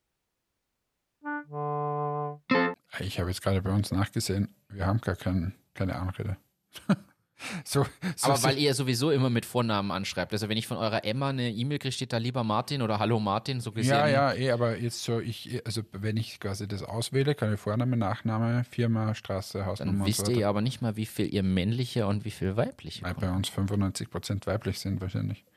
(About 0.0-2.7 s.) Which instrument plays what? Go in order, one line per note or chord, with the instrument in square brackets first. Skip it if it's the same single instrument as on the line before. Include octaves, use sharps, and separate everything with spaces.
[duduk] D4
D3
[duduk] F3 [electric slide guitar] C4 A4